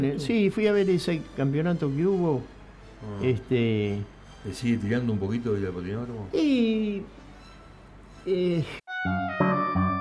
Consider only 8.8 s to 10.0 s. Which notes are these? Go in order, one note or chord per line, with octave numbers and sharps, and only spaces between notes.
F#5
F#2 F5
D#5
D3 F#3 A3 D4
D5
F#2 D5